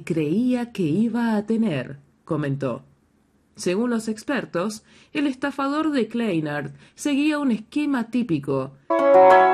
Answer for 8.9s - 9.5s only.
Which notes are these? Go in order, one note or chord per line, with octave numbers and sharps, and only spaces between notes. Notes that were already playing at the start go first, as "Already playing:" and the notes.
Already playing: E4 C#5
C#4
F#3
C#4 C#5 E5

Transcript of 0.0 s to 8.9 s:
creía que iba a tener, comentó. Según los expertos, el estafador de Kleinert seguía un esquema típico.